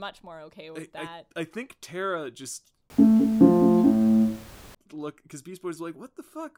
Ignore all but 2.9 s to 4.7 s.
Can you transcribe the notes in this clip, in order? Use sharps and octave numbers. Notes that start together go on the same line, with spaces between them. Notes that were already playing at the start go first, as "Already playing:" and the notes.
A3
A3
F3
A3
A2